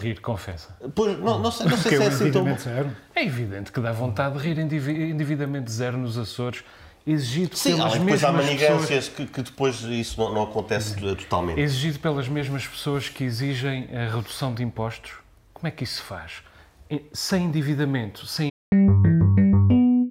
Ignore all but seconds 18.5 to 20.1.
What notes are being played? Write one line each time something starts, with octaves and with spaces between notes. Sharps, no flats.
G3
G2
E3
G2
G3
G2
B3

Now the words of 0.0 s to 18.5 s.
rir, confessa. Pois, não, não sei, não sei Porque se é o assim tão bom. zero. É evidente que dá vontade de rir endivi- endividamento zero nos Açores, exigido Sim, pelas depois há mesmas pessoas. manigâncias que, que depois isso não, não acontece eh, totalmente. Exigido pelas mesmas pessoas que exigem a redução de impostos. Como é que isso se faz? Sem endividamento, sem